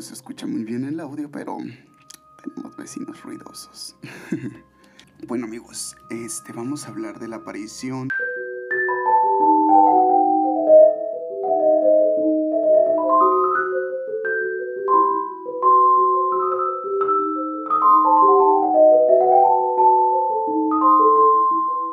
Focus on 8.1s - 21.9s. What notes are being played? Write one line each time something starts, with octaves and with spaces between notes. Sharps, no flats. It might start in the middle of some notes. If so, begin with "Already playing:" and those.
Already playing: G6
B4
F#4
B4
F#4 A6
B4 B5
B4 A5
G4
D#4 A5
D#4
G5
B4 A5
F#5
F#4
F#5
D#4 G5
D#4
C5 F#5
E5
A4
D#5
E4 E5
E4
B4
G4
F#5
D#4 E5
D#5
D#4
E5
C5 D#5
A4
D#4
D#4
A4 E5
D#5
F#4
E5
D#4 E5
B5
C5
C6
F#4 D#6
D#6
C5
E6
F#4 F#6
C5
C5
A4
F#4 G6
F#4
B4
G4
C6
E4 B5
E4
F#4
B4
F#4 C6
B4
F#4
C5
F#4 E6
D#6
C5 E6
B4
G4
D#4 E6
D#4
C5
A4
E6
D#4 D#6
C6
D#4
B5
C5 A5
C6
G4
F#5
D#4 A5
G5
D#4
F#5
F#4 D#5
B4
F#4 E5
F#5
B4
G5
F#4 A5
B4
F#4 A5
B4
C5
A4
D#4
D#4
D#6
C5 C6
A4
E4 C6
E4
E4
B4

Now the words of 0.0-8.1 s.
se escucha muy bien el audio, pero tenemos vecinos ruidosos. bueno amigos, este vamos a hablar de la aparición